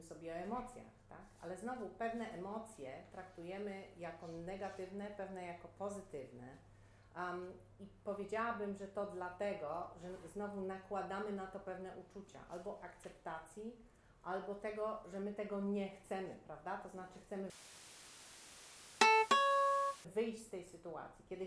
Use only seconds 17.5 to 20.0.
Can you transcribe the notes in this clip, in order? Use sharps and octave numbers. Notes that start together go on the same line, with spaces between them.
A4
C#5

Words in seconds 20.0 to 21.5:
wyjść z tej sytuacji. Kiedy